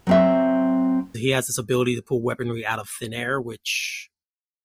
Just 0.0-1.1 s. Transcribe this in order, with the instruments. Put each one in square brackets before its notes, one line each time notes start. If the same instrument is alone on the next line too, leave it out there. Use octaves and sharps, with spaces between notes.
[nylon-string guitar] F#3 C4 E5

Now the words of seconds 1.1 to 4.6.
he has this ability to pull weaponry out of thin air, which